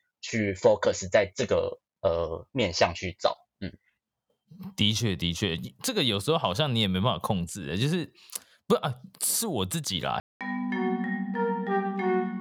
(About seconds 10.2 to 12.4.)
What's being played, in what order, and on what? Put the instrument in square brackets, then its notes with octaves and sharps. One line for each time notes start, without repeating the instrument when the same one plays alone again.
[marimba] G3 B3
[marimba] F#3 A#3 [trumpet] F#4
[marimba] G3
[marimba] F#3 [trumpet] A#4
[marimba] G3 [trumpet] G4
[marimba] F#3 A#3 [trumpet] F#4